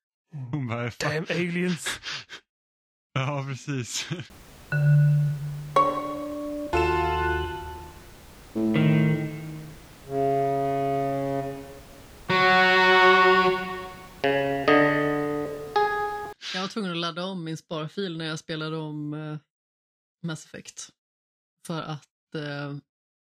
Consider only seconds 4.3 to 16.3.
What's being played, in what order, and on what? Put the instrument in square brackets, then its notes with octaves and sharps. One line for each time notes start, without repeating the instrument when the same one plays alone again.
[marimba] D3
[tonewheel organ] D4 [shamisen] C#5
[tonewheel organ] D#2 F#4 F#6 [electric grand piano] F4 A4 E7 [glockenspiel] A5
[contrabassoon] A2
[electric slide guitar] D#3
[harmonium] C#3
[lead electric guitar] F#3 [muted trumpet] F#4
[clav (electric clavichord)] C#3
D3 D#5
G#4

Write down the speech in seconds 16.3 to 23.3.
Jag var tvungen att ladda om min sparfil när jag spelade om eh, Mass Effect. För att eh,